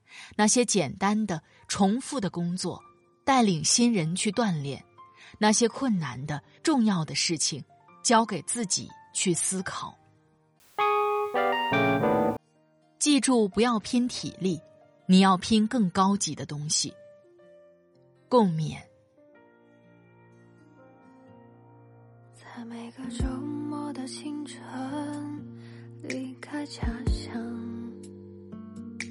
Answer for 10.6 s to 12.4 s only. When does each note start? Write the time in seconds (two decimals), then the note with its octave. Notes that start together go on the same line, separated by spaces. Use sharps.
10.79 G#4 C#6 D#6
11.34 B3 G4 D5 F5
11.52 A#5
11.71 A#1 C#3 A3 C#4 G5 D6
12.00 D#2 A2 D#3 B3 D4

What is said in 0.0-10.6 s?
那些简单的、重复的工作，带领新人去锻炼。那些困难的、重要的事情，交给自己去思考。